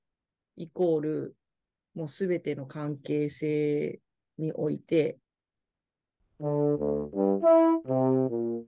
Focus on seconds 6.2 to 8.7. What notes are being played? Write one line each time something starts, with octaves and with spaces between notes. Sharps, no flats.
D3
D2
G2
E4
C3
A#2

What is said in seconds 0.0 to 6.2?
イコール、もうすべての関係性において、